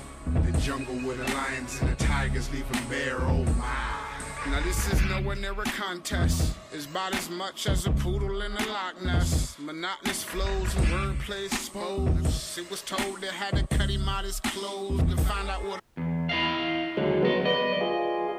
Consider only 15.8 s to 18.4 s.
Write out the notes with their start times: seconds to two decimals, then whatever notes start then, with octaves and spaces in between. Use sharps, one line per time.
15.97 E2
16.29 E4 D#5 F5
16.97 D#2 D3 F#3 G#3
17.23 F#3 B3 D#5
17.45 B4 D5 D#5
17.81 F4 G#4